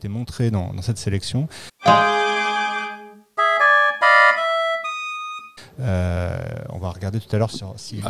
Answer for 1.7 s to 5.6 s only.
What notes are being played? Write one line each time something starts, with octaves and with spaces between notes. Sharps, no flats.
G#3 G#4 F5 G5 D6 G6
G#4 E5
D5 G#5
D5 D#5 F5 B5
E5
D#6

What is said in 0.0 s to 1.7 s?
étaient montrés dans, cette sélection.